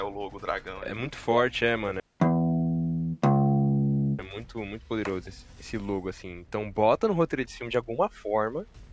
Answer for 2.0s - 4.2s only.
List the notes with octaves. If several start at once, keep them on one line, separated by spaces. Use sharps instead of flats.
E2
C#2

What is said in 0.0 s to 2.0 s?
O logo dragão. É muito forte, é, mano.